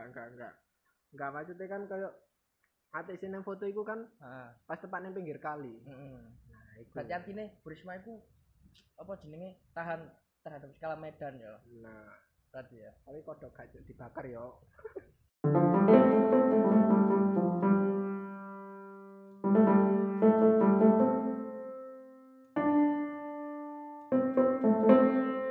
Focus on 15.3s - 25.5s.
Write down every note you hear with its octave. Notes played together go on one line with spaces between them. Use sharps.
D3
F3
G3
A3
C4
A3
C4
A3
G3
A3
G3
G3
F3
G3
G3
A3
G3
A3
A3
G3
A3
C4
D4
C4
C4
A3
A3
C4